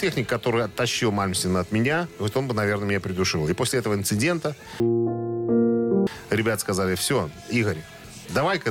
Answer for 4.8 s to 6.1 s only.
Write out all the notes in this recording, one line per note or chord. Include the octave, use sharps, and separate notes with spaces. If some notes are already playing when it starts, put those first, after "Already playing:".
Already playing: A#2
F4
A#3
G3